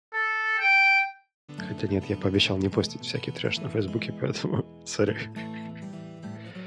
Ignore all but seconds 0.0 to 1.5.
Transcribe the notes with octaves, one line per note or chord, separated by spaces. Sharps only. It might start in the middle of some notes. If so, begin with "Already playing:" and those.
A4
G5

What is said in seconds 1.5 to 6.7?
Хотя нет, я пообещал не постить всякий трэш на Фейсбуке, поэтому сори.